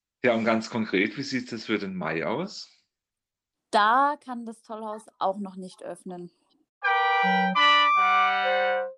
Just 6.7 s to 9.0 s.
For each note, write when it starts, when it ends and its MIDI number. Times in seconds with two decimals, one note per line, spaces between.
6.84 7.47 70
6.84 7.47 71
6.84 7.47 79
6.84 7.19 86
7.24 7.55 54
7.55 7.85 62
7.55 7.85 83
7.55 8.33 86
7.97 8.82 55
7.97 8.82 78
8.45 8.89 72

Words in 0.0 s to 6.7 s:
Ja, und ganz konkret, wie sieht es für den Mai aus? Da kann das Tollhaus auch noch nicht öffnen.